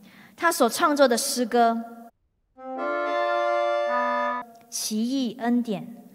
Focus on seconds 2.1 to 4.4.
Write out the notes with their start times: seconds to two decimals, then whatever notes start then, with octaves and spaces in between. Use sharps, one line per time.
2.58 C4
2.77 D4 F4 A4 E5
3.05 D5 F5 A5
3.88 B3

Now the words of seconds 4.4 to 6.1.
《奇异恩典》